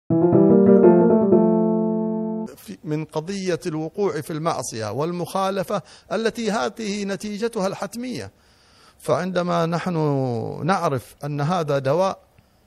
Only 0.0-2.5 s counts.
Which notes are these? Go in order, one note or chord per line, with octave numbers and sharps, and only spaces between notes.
E3
F3
E3 G3
G3 A#3
G3 A#3
G3
F3 A3
A#3
A3
G3
F3 A3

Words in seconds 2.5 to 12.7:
من قضية الوقوع في المعصية والمخالفة التي هذه نتيجتها الحتمية. فعندما نحن نعرف أن هذا دواء